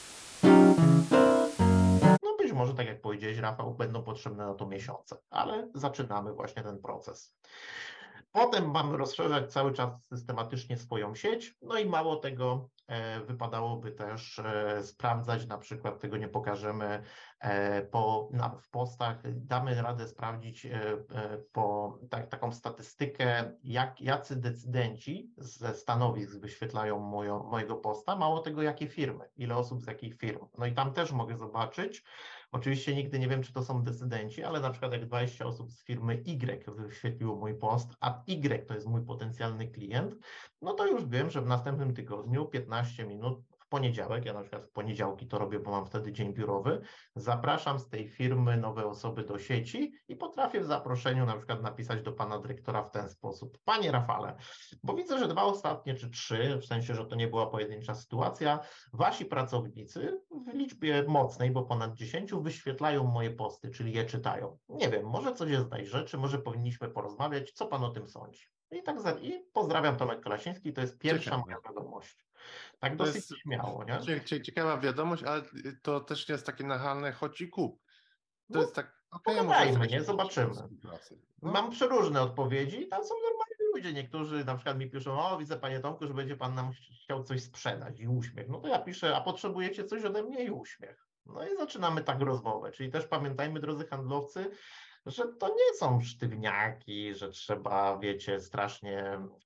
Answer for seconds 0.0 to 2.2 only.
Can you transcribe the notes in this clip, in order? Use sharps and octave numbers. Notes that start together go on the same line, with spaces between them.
F#3 C#4 D#4 F4 G4
C#3 E3
C4 D4 E4 A#4 C5
F#2 A#3
D3 D#3 F#3 D4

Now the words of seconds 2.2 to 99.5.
No być może, tak jak powiedziałeś, Rafał, będą potrzebne na to miesiące, ale zaczynamy właśnie ten proces. Potem mamy rozszerzać cały czas systematycznie swoją sieć, no i mało tego, wypadałoby też e, sprawdzać, na przykład tego nie pokażemy e, po, na, w postach, damy radę sprawdzić po tak, taką statystykę, jak, jacy decydenci ze stanowisk wyświetlają mojego posta, mało tego, jakie firmy, ile osób z jakich firm. No i tam też mogę zobaczyć, oczywiście nigdy nie wiem, czy to są decydenci, ale na przykład jak 20 osób z firmy Y wyświetliło mój post, a Y to jest mój potencjalny klient, no to już wiem, że w następnym tygodniu 15 minut w poniedziałek, ja na przykład w poniedziałki to robię, bo mam wtedy dzień biurowy, zapraszam z tej firmy nowe osoby do sieci i potrafię w zaproszeniu na przykład napisać do pana dyrektora w ten sposób. Panie Rafale, bo widzę, że dwa ostatnie czy trzy, w sensie, że to nie była pojedyncza sytuacja, wasi pracownicy w liczbie mocnej, bo ponad 10 wyświetlają moje posty, czyli je czytają. Nie wiem, może coś jest tej rzeczy, może powinniśmy porozmawiać, co pan o tym sądzi? I tak za, i pozdrawiam Tomek Kolasiński, to jest pierwsza Ciekawe. moja wiadomość. Tak to dosyć jest, śmiało, nie? Ciekawa wiadomość, ale to też nie jest takie nachalne chodź i kup. To no, jest tak, okej, okay, nie? Zobaczymy. No. Mam przeróżne odpowiedzi, tam są normalni ludzie. Niektórzy na przykład mi piszą, o widzę panie Tomku, że będzie pan nam chciał coś sprzedać i uśmiech. No to ja piszę, a potrzebujecie coś ode mnie i uśmiech. No i zaczynamy tak rozmowę. Czyli też pamiętajmy, drodzy handlowcy, że to nie są sztywniaki, że trzeba, wiecie, strasznie